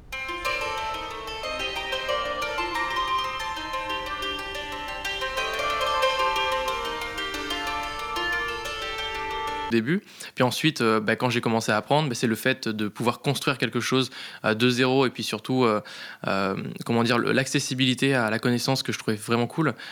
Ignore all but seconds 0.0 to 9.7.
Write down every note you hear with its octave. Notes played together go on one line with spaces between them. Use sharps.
C4
F4
C4 A#4 D5
A4
A3
D#4
A3
A4
C4 C5 D#5
G4 D#5 G5
G4 G5 A#5
C4 C5 D#5
A#3 A#4 D5
D4
A4 A#4 D5
F4 A5 C6
C4 A#5 D6
G4
C6 D#6
G4
C6 D#6
C4
C4 A5 C6
D#4
C4
G4
D4
G4
G4
D4
C4
G4
G4
C4
A3 D#5 G5
D4
D5 F5
A3
C5 D#5
A4
C4 A4 C5
G4
G4
C4
A#3
D#4
A#3
G4
D4 A4
F4
D4
A4
A#3
F4
A#3
A4
D4 A4
G4
G4
D4
A#3
D4